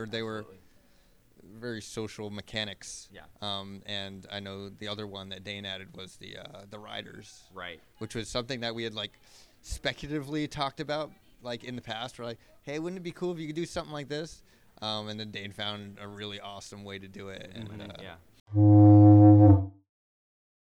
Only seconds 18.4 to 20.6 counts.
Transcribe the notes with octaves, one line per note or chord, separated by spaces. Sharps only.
G#2
G2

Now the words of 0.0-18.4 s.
Or they were very social mechanics. Yeah. Um, and I know the other one that Dane added was the uh, the riders Right. which was something that we had like speculatively talked about like in the past. We're like, hey, wouldn't it be cool if you could do something like this? Um, and then Dane found a really awesome way to do it, and uh, yeah,